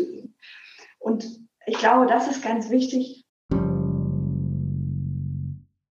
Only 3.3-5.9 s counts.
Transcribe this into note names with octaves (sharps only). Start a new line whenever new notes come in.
F#1 F3 G3 C#4